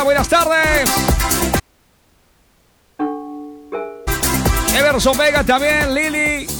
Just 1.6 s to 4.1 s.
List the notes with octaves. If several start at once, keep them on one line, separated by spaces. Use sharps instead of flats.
D4 G4 A4 F#5 C#6
G4 G#4 A#4 C5 E5 G#5